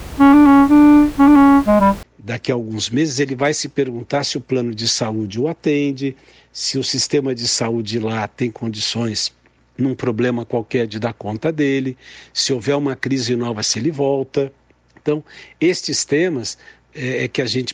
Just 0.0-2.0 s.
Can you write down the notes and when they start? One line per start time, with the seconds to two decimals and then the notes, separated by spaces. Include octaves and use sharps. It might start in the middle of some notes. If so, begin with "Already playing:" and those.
0.20 C#4
0.33 D4
0.46 C#4
0.70 D4
1.19 C#4
1.27 D4
1.35 C#4
1.67 G#3
1.80 G3